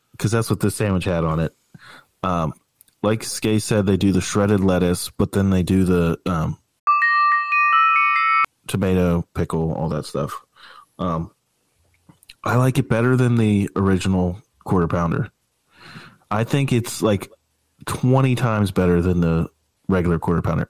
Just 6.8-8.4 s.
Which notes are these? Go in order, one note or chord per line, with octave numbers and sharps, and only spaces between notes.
D6
A#6
A#6
D#7
E6
C#7
C7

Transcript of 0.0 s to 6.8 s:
that's what this sandwich had on it. Um, like Skay said, they do the shredded lettuce, but then they do the um,